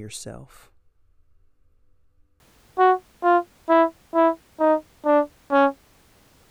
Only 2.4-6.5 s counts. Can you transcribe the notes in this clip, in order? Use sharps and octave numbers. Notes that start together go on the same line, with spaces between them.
F#4
F4
E4
E4
D#4
D4
C#4